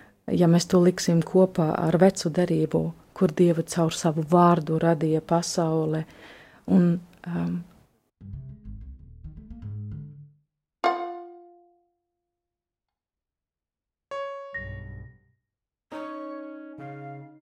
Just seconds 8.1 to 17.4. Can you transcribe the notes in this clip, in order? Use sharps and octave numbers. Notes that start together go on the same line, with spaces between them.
G2
C3
G#3
G#1
C2
D#1
D#3
A3
A#3
G#2
D3
F4 F#5
C#5
B1 G2 A#6
C#4 D#4 C#5
C#3 F5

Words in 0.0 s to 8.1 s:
ja mēs to liksim kopā ar vecu derību, kur Dieva caur savu vārdu radīja pasauli. Un um,